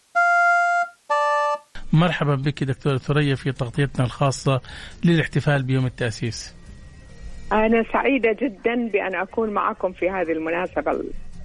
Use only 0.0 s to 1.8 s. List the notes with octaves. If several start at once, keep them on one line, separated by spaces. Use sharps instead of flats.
F5
D5 A5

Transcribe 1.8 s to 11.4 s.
مرحبا بك دكتورة ثريا في تغطيتنا الخاصة للاحتفال بيوم التأسيس. أنا سعيدة جدا بأن أكون معكم في هذه المناسبة